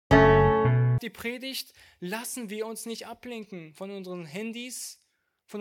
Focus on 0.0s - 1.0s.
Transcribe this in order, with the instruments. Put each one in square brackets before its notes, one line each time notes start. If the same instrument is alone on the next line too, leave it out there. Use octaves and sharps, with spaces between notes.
[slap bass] F#1 [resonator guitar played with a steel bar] A3 C#4
[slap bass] B2